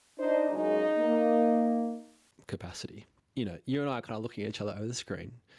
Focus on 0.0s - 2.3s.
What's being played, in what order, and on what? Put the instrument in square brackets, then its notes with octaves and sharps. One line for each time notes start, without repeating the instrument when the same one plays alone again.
[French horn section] D4 D#4 [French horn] C5
[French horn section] F#2 C#3 G#3 [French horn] D#4
[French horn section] A#3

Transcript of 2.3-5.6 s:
capacity. You know, you and I are kind of looking at each other over the screen,